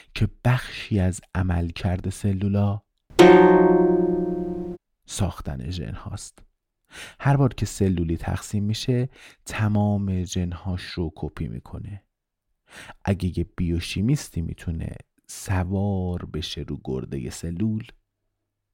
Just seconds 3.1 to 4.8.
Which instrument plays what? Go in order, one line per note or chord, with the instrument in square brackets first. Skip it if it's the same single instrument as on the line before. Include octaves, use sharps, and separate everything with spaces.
[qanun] F3 F#3 D#4